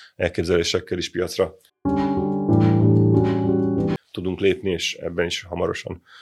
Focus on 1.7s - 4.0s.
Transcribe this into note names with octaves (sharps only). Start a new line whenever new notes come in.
D3 G3 C#4
D3 G3 C#4
A2 E3 G3 D4 G4
A2 E3 G3 D4 G4
G3 C#4 F#4
G3 C#4 F#4
E3 G3 B3 D4